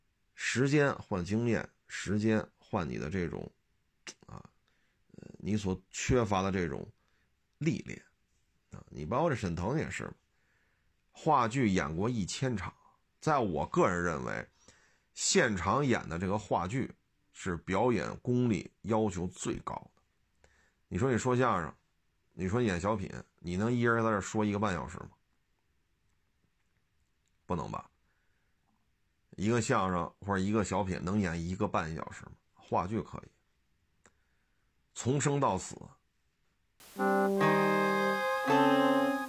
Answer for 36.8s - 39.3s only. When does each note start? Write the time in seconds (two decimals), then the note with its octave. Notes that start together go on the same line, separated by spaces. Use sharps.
36.99 G3 C4 D4
37.40 D#3 D#4 C5 G#5 D#6
38.47 C#3 C4 C#4 A4 C5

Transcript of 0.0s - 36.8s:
时间换经验，时间换你的这种啊，呃，你所缺乏的这种历练啊。你包括这沈腾也是，话剧演过一千场。在我个人认为，现场演的这个话剧是表演功力要求最高的。你说你说相声，你说演小品，你能一人在这说一个半小时吗？不能吧？一个相声或者一个小品能演一个半小时吗？话剧可以，从生到死，